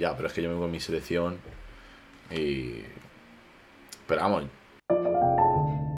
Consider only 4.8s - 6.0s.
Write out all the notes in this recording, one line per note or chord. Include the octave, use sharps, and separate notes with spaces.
F3 D5
D5
F5
F1 G5
A5
D2